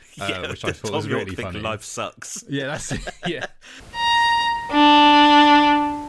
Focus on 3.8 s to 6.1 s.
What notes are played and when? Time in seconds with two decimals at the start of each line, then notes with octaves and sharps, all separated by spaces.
3.96 A#5
4.72 D4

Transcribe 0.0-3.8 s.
Uh, which I thought Thom was York really funny. Life sucks. Yeah, that's it. Yeah,